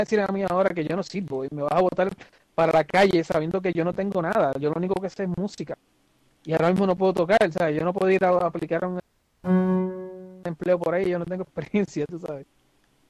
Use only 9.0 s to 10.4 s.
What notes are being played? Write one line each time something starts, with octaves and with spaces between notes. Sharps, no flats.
F#3